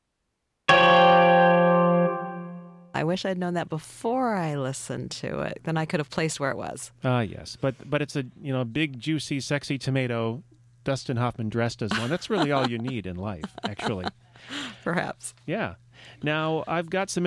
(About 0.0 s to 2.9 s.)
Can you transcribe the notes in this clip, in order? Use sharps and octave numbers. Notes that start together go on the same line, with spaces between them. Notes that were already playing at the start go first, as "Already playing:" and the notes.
F3 G4 C#5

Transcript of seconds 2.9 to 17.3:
I wish I'd known that before I listened to it. Then I could have placed where it was. Ah, yes, but but it's a you know big, juicy, sexy tomato. Dustin Hoffman dressed as one. That's really all you need in life, actually. Perhaps. Yeah. Now I've got some